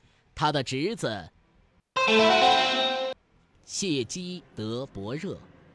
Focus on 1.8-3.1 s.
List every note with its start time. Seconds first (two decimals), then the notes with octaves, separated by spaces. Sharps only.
1.97 C5
2.08 A3
2.19 E4
2.30 F#4
2.41 C4